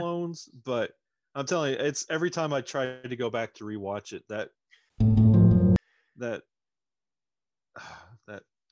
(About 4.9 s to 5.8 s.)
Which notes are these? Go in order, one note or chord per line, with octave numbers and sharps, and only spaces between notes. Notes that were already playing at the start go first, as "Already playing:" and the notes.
A2
A2
F3
F#2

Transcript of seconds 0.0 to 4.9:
clones, but I'm telling you, it's every time I try to go back to rewatch it, that